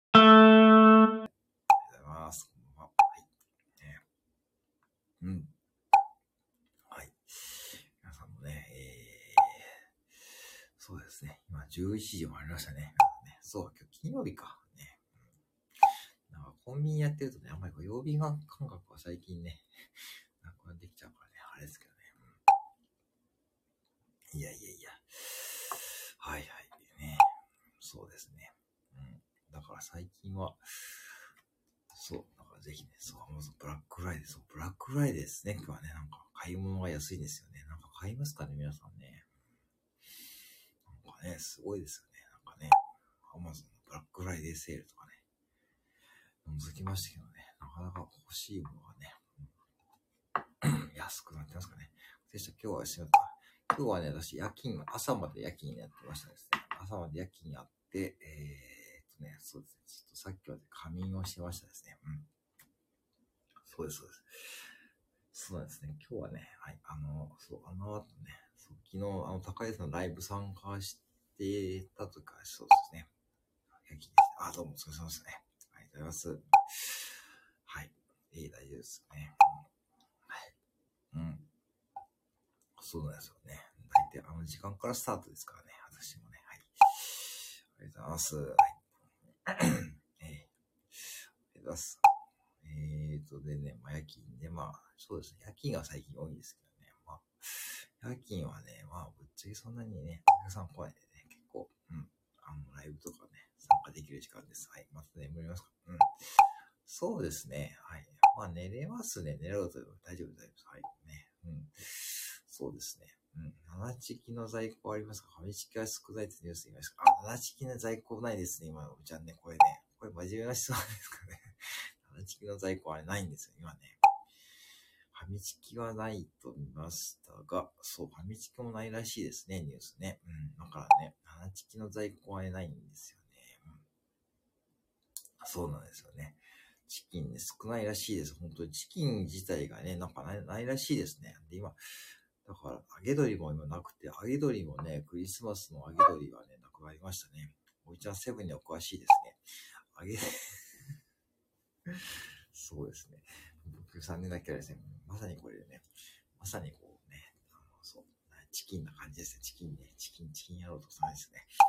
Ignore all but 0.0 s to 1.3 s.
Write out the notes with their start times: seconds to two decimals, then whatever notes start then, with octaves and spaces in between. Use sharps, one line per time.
0.15 A3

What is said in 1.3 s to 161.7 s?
ありがとうございます。こんばんは。はい。ね、うん。はい。皆さんもね、えーそうですね。今11時もありましたね。ねそう、今日金曜日か。コンビニやってるとね、あんまりこう曜日感覚は最近ね、なくなってきちゃうからね、あれですけどね。うん、いやいやいや。はいはい。ね。そうですね。うん。だから最近は、そう、だからぜひね、そう、アマゾンブラックフライデー、そう、ブラックフライデーですね。今日はね、なんか買い物が安いんですよね。なんか買いますかね、皆さんね。なんかね、すごいですよね。なんかね、アマゾンのブラックフライデーセールとかね、覗きましたけどね、なかなか欲しいものがね、安くなってますかね。でした、今日はです、今日はね、私夜勤、朝まで夜勤やってましたですね。朝まで夜勤やって、えー、っとね、そうですね、ちょっとさっきはね仮眠をしてましたですね。うん。そうです、そうです。そうなんですね。今日はね、はい、あの、そう、あの後ね、そう昨日、あの、高井さんのライブ参加してたとか、そうですね。夜勤です。あ、どうも、お疲れ様ですね。とうございます。はい。いい、大丈夫ですね。はい。うん。そうなんですよね。大体あの時間からスタートですからね。私もね。はい。ありがとうございます。はい。えー、ありがとうございます。えーと、でね、まあ、夜勤で、まあ、そうですね。夜勤が最近多いんですけどね。まあ、夜勤はね、まあ、ぶっちゃけそんなにね、お客さん来ないで、あの、ライブとかね、参加できる時間です。はい。また眠りますかうん。そうですね。はい。まあ、寝れますね。寝れると大丈夫、大丈夫です。はい。ね。うん。そうですね。うん。七チキの在庫ありますかファミチキは少ないってニュース言いましたかあ、七チキの在庫ないですね。今のおちゃんね。これね。これ真面目な質問ですかね。七チキの在庫あれないんですよ。今ね。ファミチキはないと見ましたが、そう、ファミチキもないらしいですね、ニュースね。うん。だからね、七チキの在庫はないんですよね。うん。そうなんですよね。チキンね、少ないらしいです。本当にチキン自体がね、なんかないないらしいですね。で、今、だから、揚げ鶏も今なくて、揚げ鶏もね、クリスマスの揚げ鶏がね、なくなりましたね。おいちゃんセブンにお詳しいですね。揚げ、そうですね。僕3年だけはですね、まさにこれでね、まさにこうね、あの、そう、チキンな感じですね。チキンね、チキン、チキン野郎とかですね。